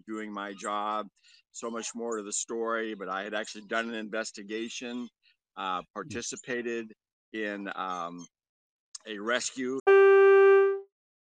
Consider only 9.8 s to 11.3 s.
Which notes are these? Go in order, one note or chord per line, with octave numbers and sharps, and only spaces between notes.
G4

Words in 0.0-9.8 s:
doing my job. So much more to the story, but I had actually done an investigation, uh, participated in um, a rescue